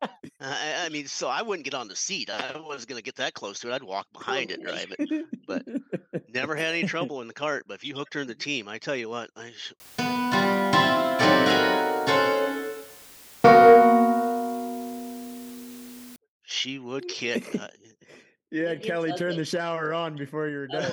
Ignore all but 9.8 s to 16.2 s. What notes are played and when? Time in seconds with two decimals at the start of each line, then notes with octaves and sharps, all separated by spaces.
9.98 B3
10.32 G3 F4
10.73 C4 E4 F4 E5
11.19 F#3 C4 D#4 G4 A4 D5
11.46 F#4 A#4 F5 G#5 B5
12.07 C#4 A4 C5 F#5
13.44 A#3 B3 F#4 A#4 F5